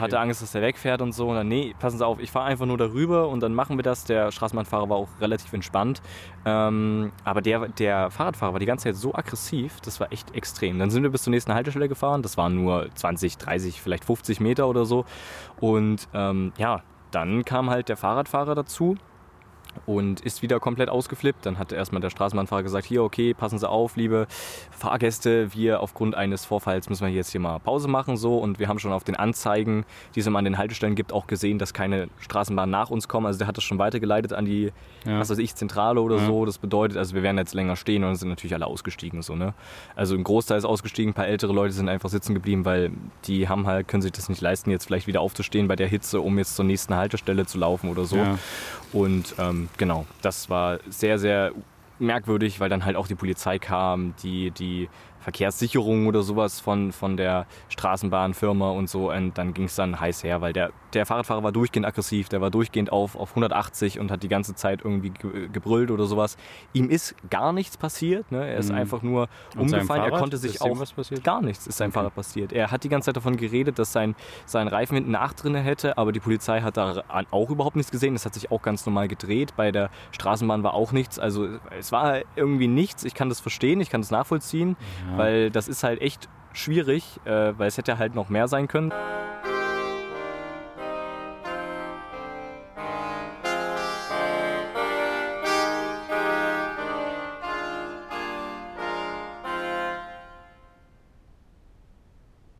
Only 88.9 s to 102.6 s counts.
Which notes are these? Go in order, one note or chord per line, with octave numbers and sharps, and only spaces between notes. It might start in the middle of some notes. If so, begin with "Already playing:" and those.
Already playing: F3 G#3 C4 D#4
D#3 G#3 C4 F4 G4
D#3 A#3 D4 F4
D#3 G3 C4 D#4
F3 C4 D#4 F4
G4
D3 G3 C4
G2 D#3 G#3
F3 G#3 C4 F4
G4
D3 F3 G#3 C4
A#2 G3 A#3 D4
D#3 G#3 D#4 G4
F3 G#3 D#4 G4
G#2 D#3 G#3 D4
D#3 G#3 D4 F4
A#2 G3 A#3 D4 F4 G#4
F3 G#3 D4 F4 A#4
G#2 F3 C4 F4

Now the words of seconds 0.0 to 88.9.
hatte Angst, dass der wegfährt und so. Und dann, nee, passen Sie auf, ich fahre einfach nur darüber und dann machen wir das. Der Straßenbahnfahrer war auch relativ entspannt. Ähm, aber der, der Fahrradfahrer war die ganze Zeit so aggressiv, das war echt extrem. Dann sind wir bis zur nächsten Haltestelle gefahren. Das waren nur 20, 30, vielleicht 50 Meter oder so. Und ähm, ja, dann kam halt der Fahrradfahrer dazu und ist wieder komplett ausgeflippt. Dann hat erstmal der Straßenbahnfahrer gesagt, hier, okay, passen Sie auf, liebe Fahrgäste, wir aufgrund eines Vorfalls müssen wir jetzt hier mal Pause machen so und wir haben schon auf den Anzeigen, die es immer an den Haltestellen gibt, auch gesehen, dass keine Straßenbahn nach uns kommen. Also der hat das schon weitergeleitet an die, Ja. was weiß ich, Zentrale oder Ja. so. Das bedeutet, also wir werden jetzt länger stehen und sind natürlich alle ausgestiegen so, ne? Also ein Großteil ist ausgestiegen, ein paar ältere Leute sind einfach sitzen geblieben, weil die haben halt, können sich das nicht leisten, jetzt vielleicht wieder aufzustehen bei der Hitze, um jetzt zur nächsten Haltestelle zu laufen oder so. Ja. Und ähm, genau, das war sehr, sehr merkwürdig, weil dann halt auch die Polizei kam, die, die Verkehrssicherung oder sowas von, von der Straßenbahnfirma und so. Und dann ging es dann heiß her, weil der, der Fahrradfahrer war durchgehend aggressiv, der war durchgehend auf, auf 180 und hat die ganze Zeit irgendwie ge gebrüllt oder sowas. Ihm ist gar nichts passiert, ne? er ist Mhm. einfach nur Und umgefallen, er konnte sich auch was passiert? Gar nichts ist seinem Okay. Fahrrad passiert. Er hat die ganze Zeit davon geredet, dass sein, sein Reifen hinten 8 drin hätte, aber die Polizei hat da auch überhaupt nichts gesehen. Das hat sich auch ganz normal gedreht. Bei der Straßenbahn war auch nichts. Also es war irgendwie nichts. Ich kann das verstehen, ich kann das nachvollziehen, Ja. Weil das ist halt echt schwierig, äh, weil es hätte halt noch mehr sein können,